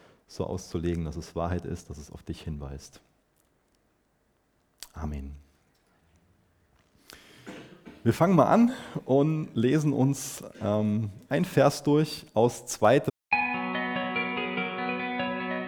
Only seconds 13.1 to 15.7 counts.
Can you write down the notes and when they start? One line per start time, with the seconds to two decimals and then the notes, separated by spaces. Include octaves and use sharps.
13.33 B3 G#5
13.54 F#3
13.75 B3 D#5
13.96 F#3 C#5
14.16 B3 A#4
14.37 F#3 G#4
14.57 F#3 A#4
14.78 B3
14.89 B4
14.99 B3
15.19 F#3 C#5
15.40 B3
15.51 D#5